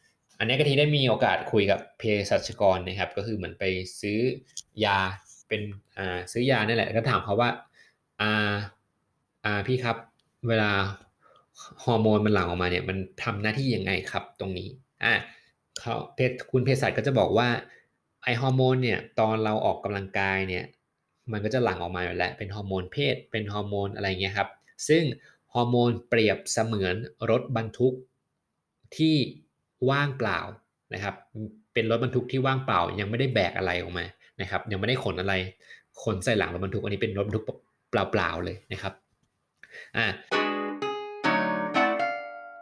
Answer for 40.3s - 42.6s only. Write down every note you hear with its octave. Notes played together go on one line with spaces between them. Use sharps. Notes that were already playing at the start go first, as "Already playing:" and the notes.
G#3 D4 F#4 G#4 B4 G#5
G#4
D3 F#3 A3 D#4 C#5
A3 C4 E4 D5 F#5 A5
F5